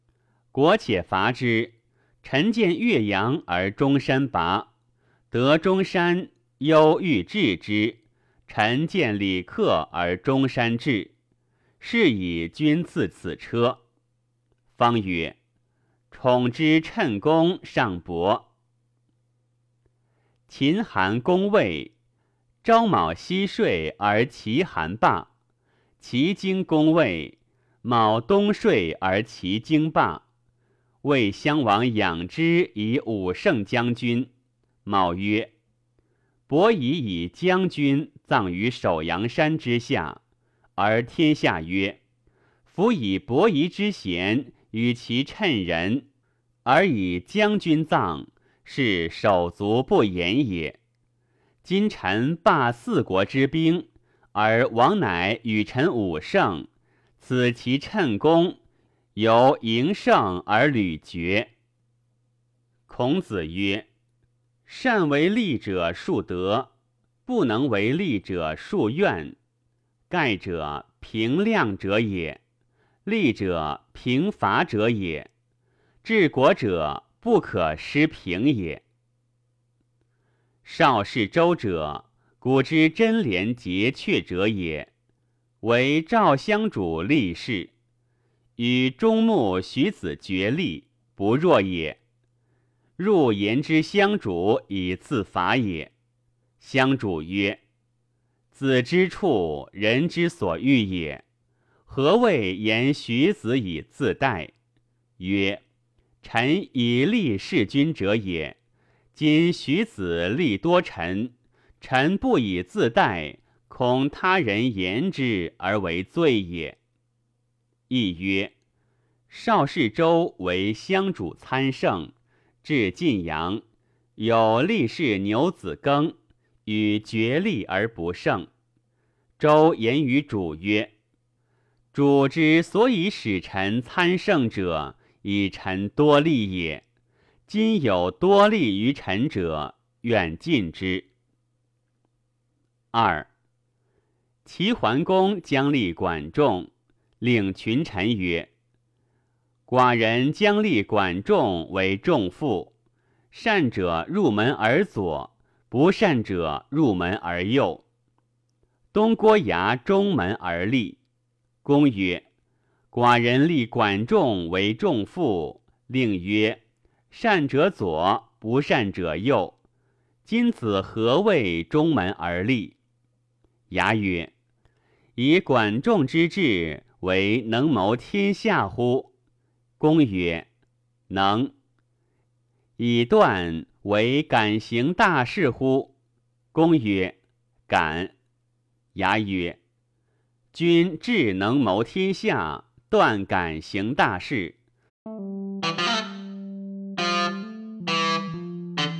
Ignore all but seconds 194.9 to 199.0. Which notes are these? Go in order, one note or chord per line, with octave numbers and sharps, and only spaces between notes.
A3
G3
E3 G3
F3
A#3
A3
F3 G3
A3
F3
E3 G3
E3
F3
D3 E3